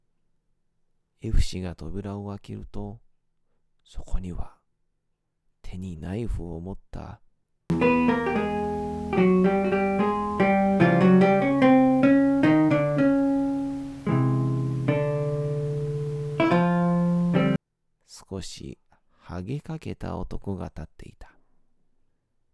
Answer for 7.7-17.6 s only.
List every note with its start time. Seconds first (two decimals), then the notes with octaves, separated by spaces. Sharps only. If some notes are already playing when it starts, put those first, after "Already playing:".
Already playing: E2 E3
7.81 B3 B4
8.08 A#3 A#4
8.26 G4
8.35 G#3 G#4
9.13 G4
9.17 F#3 F#4
9.44 G3 G4
9.64 F#4
9.72 G3 G4
9.99 G#3 G#4
10.40 G3 G4
10.80 C#3 E3 F3 G3 A#3 F4
11.01 F#3 F#4
11.21 G3 G4
11.42 C#4
11.62 C4
12.03 C#4
12.43 D#3 D#4
12.71 D3 D4
12.98 C#4
14.07 C3 E3 G#3
14.88 D3 D4
16.40 E4
16.51 F3 F4
17.34 D3 G3 C4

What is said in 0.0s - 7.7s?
F 氏が扉を開けると、そこには手にナイフを持った